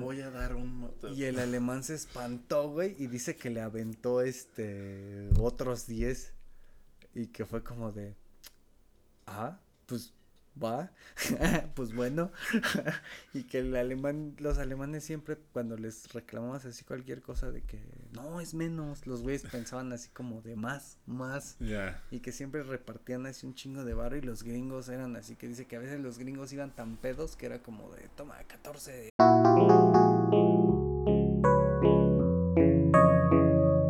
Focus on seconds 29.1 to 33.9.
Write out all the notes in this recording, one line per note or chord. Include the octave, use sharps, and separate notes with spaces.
A#2 E4 F#4
F4 G4
F3 G#3
F#4 G#4
A#2 F#4 G#4
F3 G#3
C#2
C#3 F3 G#3
C#2 B4 C#5
C#3 F3 G#3
F2
C#3 E3
F2 C#5 D#5
C#3 E3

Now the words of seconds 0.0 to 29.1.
voy a dar un... Y el alemán se espantó, güey, y dice que le aventó este otros 10 y que fue como de ah, pues va, pues bueno, y que el alemán, los alemanes siempre cuando les reclamabas así cualquier cosa de que no es menos, los güeyes pensaban así como de más, más, y que siempre repartían así un chingo de barro y los gringos eran así que dice que a veces los gringos iban tan pedos que era como de toma 14